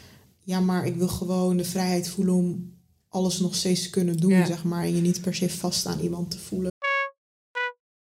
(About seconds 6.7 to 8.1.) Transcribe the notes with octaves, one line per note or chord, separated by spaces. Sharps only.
C#5
B4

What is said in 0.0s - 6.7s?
ja, maar ik wil gewoon de vrijheid voelen om alles nog steeds te kunnen doen, Ja. zeg maar. En je niet per se vast aan iemand te voelen.